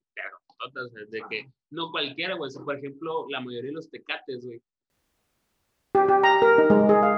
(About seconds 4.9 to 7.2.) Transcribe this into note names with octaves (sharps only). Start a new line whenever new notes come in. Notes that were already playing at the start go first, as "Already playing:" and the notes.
G4
G4
A#5
A#4
D#4
G#3
G#4
F5